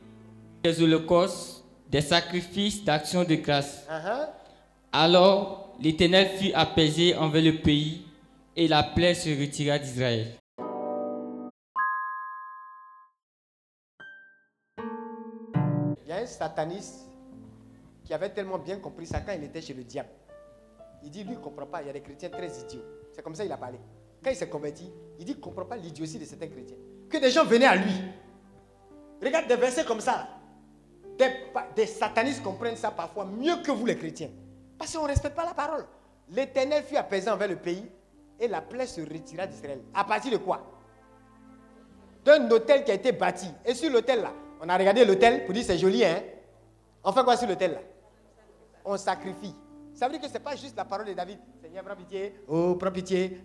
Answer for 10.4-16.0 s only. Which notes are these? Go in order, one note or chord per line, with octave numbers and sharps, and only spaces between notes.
B2 D3 G3 D#4
C6 D#6 G#6
G6
A3 A#3 C#6
B2 D3 F3 F#3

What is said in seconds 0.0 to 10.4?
Des holocaustes, des sacrifices d'action de grâce. Uh-huh. Alors l'Éternel fut apaisé envers le pays et la plaie se retira d'Israël.